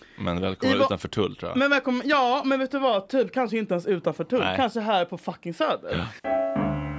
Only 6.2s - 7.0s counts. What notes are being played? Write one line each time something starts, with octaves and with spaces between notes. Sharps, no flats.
C#4 E5 G5
D2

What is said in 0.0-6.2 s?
Men välkomna I va- utanför tull tror jag. men välkommen, ja, men vet du vad? Typ kanske inte ens utanför tull. Nej. Kanske här på fucking Söder.